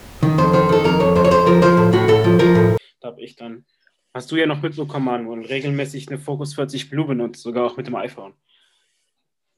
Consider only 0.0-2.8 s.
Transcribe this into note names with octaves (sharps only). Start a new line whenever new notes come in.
D#3
F2 C5
D#3 C5
D#3 A4
F2 A#4
F2 C#5
F2 C5
C#5
F2 C5
F3 A#4
F3 C5
A2
A2 F#4
A2 A4
F3
F3 A#4
A2